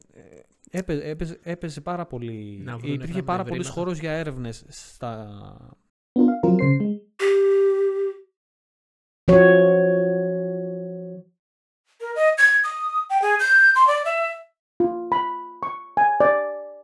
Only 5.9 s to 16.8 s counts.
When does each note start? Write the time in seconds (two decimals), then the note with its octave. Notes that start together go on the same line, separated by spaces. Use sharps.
6.16 B3 D4 F4 A#4
6.28 F5
6.43 F3 F#3 C4 F4 A#4
6.59 C#3 C5 C7
6.80 G#3
7.20 G4
9.28 F3 F#4 C#5
12.01 A#4
12.16 D#5
12.38 G#6
12.64 D#6
13.10 G5
13.22 G#4
13.40 G6
13.75 C6
13.87 D5
14.05 E5
14.80 F4
15.12 B5
15.63 C#6
15.97 G#5
16.20 D5